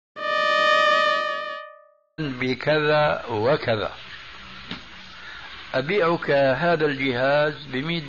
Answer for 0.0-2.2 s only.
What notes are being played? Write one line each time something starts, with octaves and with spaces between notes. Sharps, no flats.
D5 D#5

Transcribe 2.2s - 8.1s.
بكذا وكذا. أبيعك هذا الجهاز بمئة